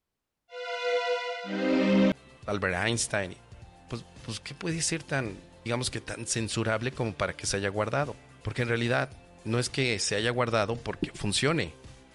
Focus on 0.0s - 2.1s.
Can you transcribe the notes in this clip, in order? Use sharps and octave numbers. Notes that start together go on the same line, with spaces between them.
B4 F5
G3 C4 D#4 C5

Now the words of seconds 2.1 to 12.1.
Albert Einstein. Pues, pues, ¿qué puede ser tan, digamos que tan censurable como para que se haya guardado? Porque en realidad no es que se haya guardado porque funcione,